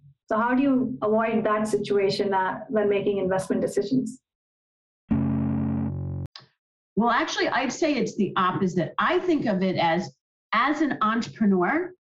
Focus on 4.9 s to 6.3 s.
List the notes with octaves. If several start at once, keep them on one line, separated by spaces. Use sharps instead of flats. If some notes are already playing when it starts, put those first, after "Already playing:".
F#2 C#3 A3 C#4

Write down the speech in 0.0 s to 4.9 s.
So how do you avoid that situation uh, when making investment decisions?